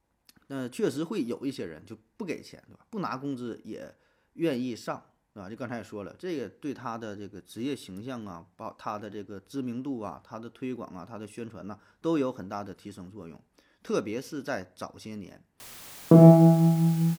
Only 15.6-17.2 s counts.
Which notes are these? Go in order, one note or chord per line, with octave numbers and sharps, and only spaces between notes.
E3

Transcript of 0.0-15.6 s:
那确实会有一些人就不给钱，对吧？不拿工资也愿意上，对吧？就刚才也说了，这个对他的这个职业形象啊，把他的这个知名度啊，他的推广啊，他的宣传呐，都有很大的提升作用。特别是在早些年，